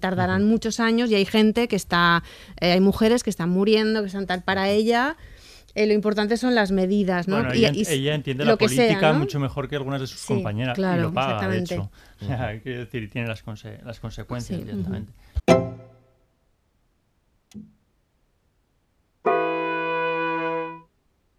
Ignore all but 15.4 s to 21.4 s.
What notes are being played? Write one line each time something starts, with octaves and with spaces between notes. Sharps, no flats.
A#1 C3 E5 C6
E3 G4 A4 B4 F5